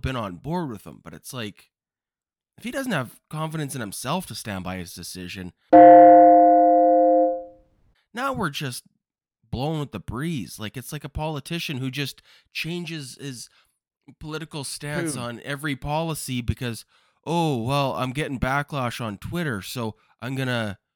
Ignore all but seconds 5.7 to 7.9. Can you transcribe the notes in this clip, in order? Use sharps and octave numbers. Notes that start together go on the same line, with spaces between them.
D#4 C5 F5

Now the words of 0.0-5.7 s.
been on board with him. But it's like, if he doesn't have confidence in himself to stand by his decision,